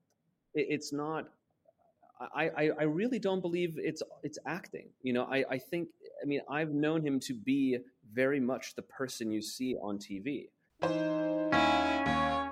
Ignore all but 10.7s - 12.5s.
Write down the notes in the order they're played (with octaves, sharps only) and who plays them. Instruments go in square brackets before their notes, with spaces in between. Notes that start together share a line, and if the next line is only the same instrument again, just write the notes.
[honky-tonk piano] E3 C5 [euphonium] D#4
[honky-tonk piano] D#2 [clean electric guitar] C#4 [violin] E4 G#5
[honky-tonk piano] D#2 [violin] C#5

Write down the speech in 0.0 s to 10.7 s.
it's not I, I, really don't believe it's it's acting. You know, I, I think I mean I've known him to be very much the person you see on TV.